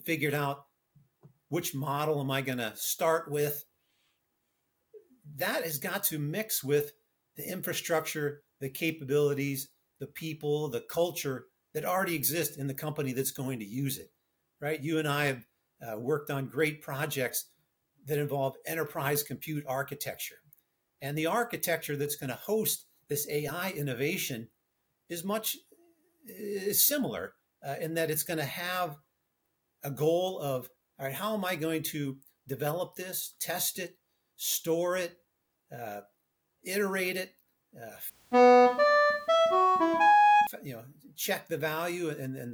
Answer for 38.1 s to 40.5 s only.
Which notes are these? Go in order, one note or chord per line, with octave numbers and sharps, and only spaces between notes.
B3
D5
E5
F#4
E4
G#5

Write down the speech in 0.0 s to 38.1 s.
figured out which model am I going to start with? That has got to mix with the infrastructure, the capabilities, the people, the culture that already exist in the company that's going to use it, right? You and I have uh, worked on great projects that involve enterprise compute architecture. And the architecture that's going to host this AI innovation is much is similar uh, in that it's going to have a goal of all right, how am I going to develop this, test it, store it, uh, iterate it, uh,